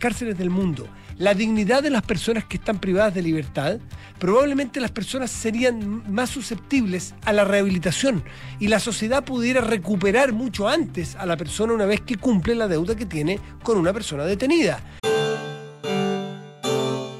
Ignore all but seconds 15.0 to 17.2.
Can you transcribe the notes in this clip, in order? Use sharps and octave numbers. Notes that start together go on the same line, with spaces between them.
D3 A3 G4 C5
D3 G3
C3 A3 D5 G5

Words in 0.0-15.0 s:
cárceles del mundo la dignidad de las personas que están privadas de libertad, probablemente las personas serían más susceptibles a la rehabilitación y la sociedad pudiera recuperar mucho antes a la persona una vez que cumple la deuda que tiene con una persona detenida.